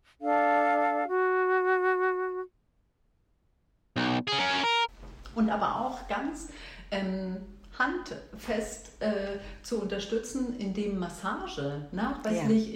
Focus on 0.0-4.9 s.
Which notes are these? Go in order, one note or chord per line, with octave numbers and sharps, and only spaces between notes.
D4 A4 F5
F#4
B1
C#4 G#4
C#4 A#4
A#4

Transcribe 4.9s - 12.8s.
Und aber auch ganz ähm, handfest äh, zu unterstützen, indem Massage nachweislich ja.